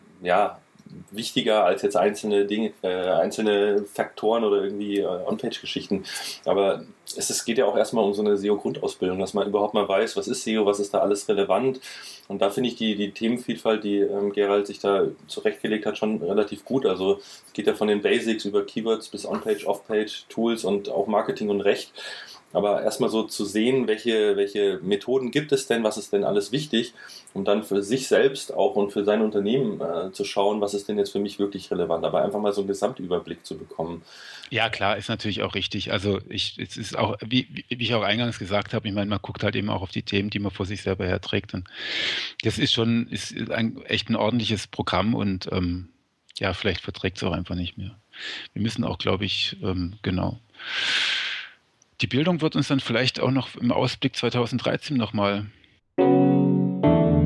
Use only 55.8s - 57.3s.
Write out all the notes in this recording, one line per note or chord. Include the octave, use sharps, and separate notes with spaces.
C#3 F#3 B3
E2 D3 A3